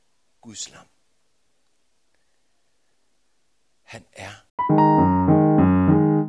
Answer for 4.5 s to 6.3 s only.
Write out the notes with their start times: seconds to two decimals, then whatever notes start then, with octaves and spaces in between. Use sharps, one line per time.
4.59 B5
4.69 D#3 G#3
4.78 A#5
4.98 F#2
5.28 D#3 G#3
5.58 F#2
5.88 D#3 G#3